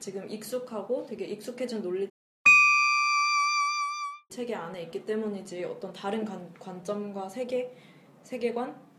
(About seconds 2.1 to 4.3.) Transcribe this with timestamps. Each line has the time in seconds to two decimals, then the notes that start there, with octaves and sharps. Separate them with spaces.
2.46 D6 D#7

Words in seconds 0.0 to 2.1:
지금 익숙하고 되게 익숙해진 논리